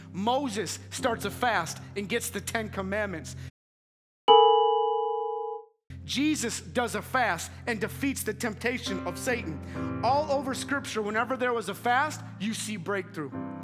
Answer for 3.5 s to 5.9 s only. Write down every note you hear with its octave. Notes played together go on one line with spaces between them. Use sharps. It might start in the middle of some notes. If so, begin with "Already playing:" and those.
A4 A#4 G#5 B5 F#7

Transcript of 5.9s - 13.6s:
Jesus does a fast and defeats the temptation of Satan. All over Scripture, whenever there was a fast, you see breakthrough.